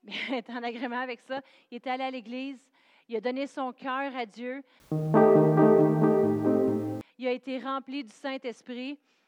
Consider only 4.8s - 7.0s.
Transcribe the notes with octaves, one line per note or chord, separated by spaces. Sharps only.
D#3
A3 D#4 G4
D#3
A3 D#4 G4
D#3
A3 D#4 G4
A2
A3 C4 D#4 G4
A2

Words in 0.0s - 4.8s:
Est en agrément avec ça. Il est allé à l'église. Il a donné son cœur à Dieu.